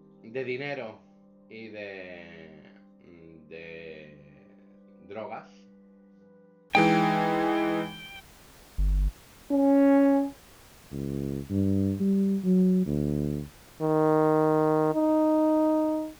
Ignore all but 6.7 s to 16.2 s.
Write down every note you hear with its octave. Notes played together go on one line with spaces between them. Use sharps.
E3 G#3 D#4 G5
G1
C#4
C#2
G2
G3
F#3
D2
D#3
D#4